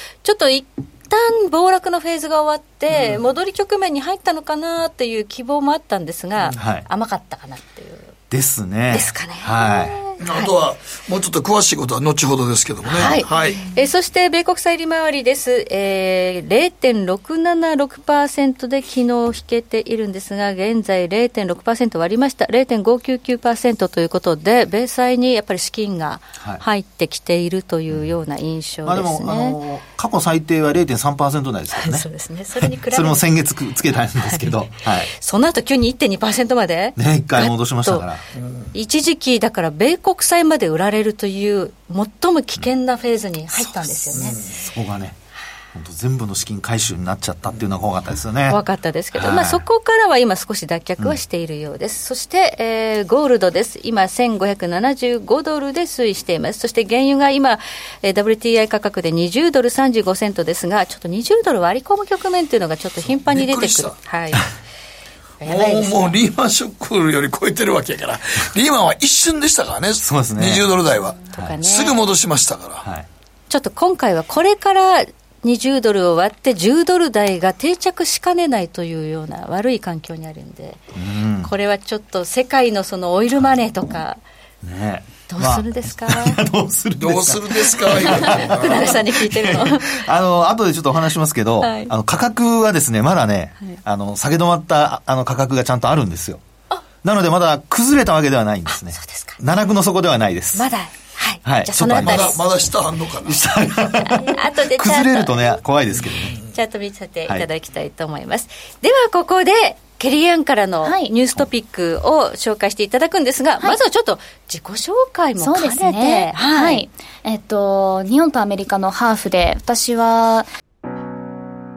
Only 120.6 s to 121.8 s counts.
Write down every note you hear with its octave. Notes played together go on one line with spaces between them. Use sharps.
B2 F#3 C#4